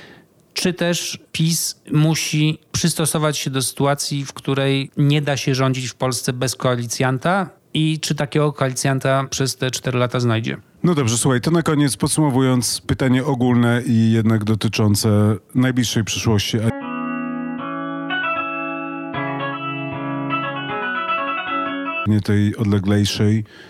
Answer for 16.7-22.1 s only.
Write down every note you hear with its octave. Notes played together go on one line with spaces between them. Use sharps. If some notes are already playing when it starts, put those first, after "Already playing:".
Already playing: C#4 C#5
E3 B3
E3 C#4
F#4 F#5
E4 E5
E3 C#4 E4 E5
C#3 E3 C#4 E4
F#4
C#4 C#5
E4 E5
C#3 E3 G#3 C#4
E4 E5
C#4 C#5
F#4
F#3 G#3 B3 G#4
B3 B4
E4 E5
E4 E5
C#4 C#5
E4 E5
F#4 F#5
F#3 C#4 E4 E5
C#4 C#5
E4 E5